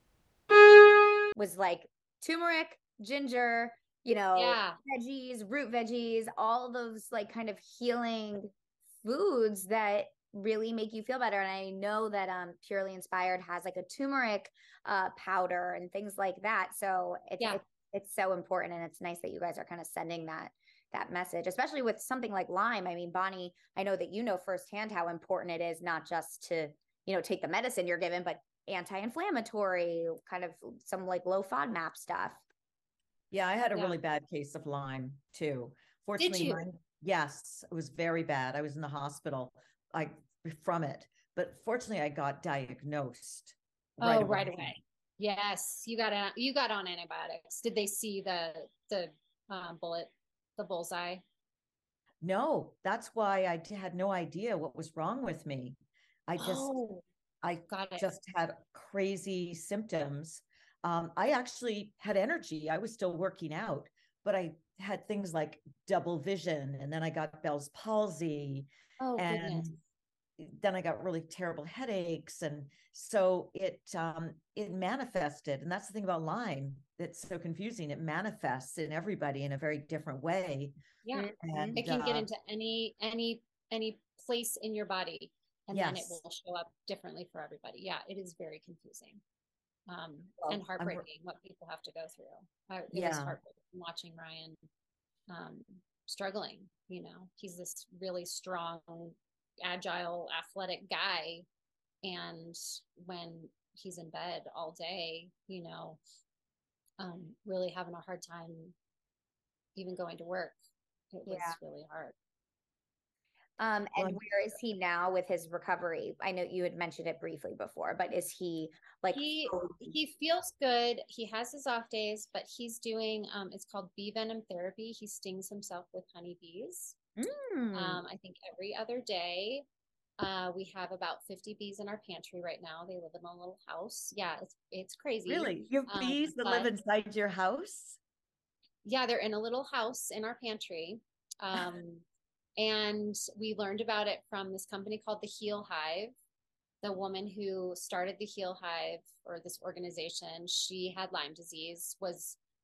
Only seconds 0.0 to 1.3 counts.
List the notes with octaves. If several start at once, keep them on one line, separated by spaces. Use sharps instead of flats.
G#4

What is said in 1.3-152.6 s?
was like turmeric, ginger, you know, yeah. veggies, root veggies, all those like kind of healing foods that really make you feel better. And i know that um purely inspired has like a turmeric uh powder and things like that. So it's yeah. it's so important and it's nice that you guys are kind of sending that that message especially with something like lyme i mean bonnie i know that you know firsthand how important it is not just to you know take the medicine you're given but anti-inflammatory kind of some like low fodmap stuff. Yeah i had a yeah. really bad case of lyme too. Fortunately mine, yes it was very bad. I was in the hospital I from it. But fortunately, I got diagnosed. Right oh, away. right away. Yes, you got on, you got on antibiotics. Did they see the the uh, bullet, the bullseye? No, that's why I had no idea what was wrong with me. I just, oh, I got it. just had crazy symptoms. Um, I actually had energy. I was still working out, but I had things like double vision, and then I got Bell's palsy, Oh, and goodness. then I got really terrible headaches, and so it um, it manifested, and that's the thing about Lyme that's so confusing. It manifests in everybody in a very different way, Yeah. and It can get uh, into any any any place in your body and then it will show up differently for everybody. Yeah, it is very confusing. Um Well, and I'm- heartbreaking what people have to go through. I, it was Yeah. heartbreaking watching Ryan um struggling, you know. He's this really strong, agile, athletic guy and when he's in bed all day, you know, um really having a hard time even going to work. It was Yeah. really hard. Um, and where is he now with his recovery? I know you had mentioned it briefly before, but is he like he he feels good. He has his off days, but he's doing um it's called bee venom therapy. He stings himself with honeybees. Mm. Um, I think every other day. Uh, we have about 50 bees in our pantry right now. They live in a little house. Yeah, it's it's crazy. really, you have Um, bees that live inside your house. Yeah, they're in a little house in our pantry. Um, and we learned about it from this company called the Heal Hive. The woman who started the Heal Hive or this organization, she had Lyme disease, was,